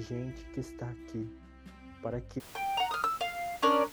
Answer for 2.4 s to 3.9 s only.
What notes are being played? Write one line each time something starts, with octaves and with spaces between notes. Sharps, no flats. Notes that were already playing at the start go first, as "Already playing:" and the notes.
G5
F#5 A#5
D#6 F6
E6
F5
C#4 D4 A#4 D5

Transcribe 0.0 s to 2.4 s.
gente que está aqui, para que